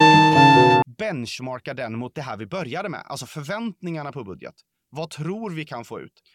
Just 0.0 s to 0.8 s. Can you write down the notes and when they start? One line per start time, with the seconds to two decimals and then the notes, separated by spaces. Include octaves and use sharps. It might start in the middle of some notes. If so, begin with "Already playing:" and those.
Already playing: D#3 A5
0.14 D#3
0.35 C#3 A5
0.56 B2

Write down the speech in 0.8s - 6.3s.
benchmarka den mot det här vi började med. Alltså förväntningarna på budget. Vad tror vi kan få ut?